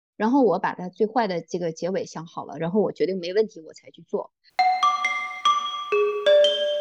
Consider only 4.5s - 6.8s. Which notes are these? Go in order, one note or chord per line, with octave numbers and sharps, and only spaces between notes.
F#5
D6
C7
D6
G#4
D5
G7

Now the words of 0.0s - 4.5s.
然后我把它最坏的这个结尾想好了，然后我决定没问题，我才去做。